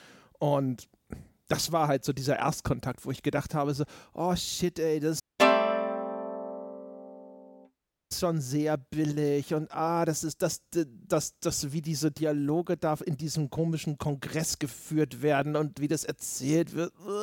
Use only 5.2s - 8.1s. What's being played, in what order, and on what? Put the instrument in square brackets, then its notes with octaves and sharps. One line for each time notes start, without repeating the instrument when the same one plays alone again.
[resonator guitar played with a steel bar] G3 A3 C4 D5 E5